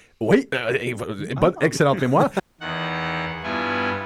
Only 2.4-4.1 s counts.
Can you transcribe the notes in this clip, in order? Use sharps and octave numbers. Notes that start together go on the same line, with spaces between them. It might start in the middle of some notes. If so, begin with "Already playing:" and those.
E2 D#3 F#5
G2 B3 E4 F4 G#5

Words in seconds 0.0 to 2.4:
Oui, euh, et- et- bonne, excellente mémoire.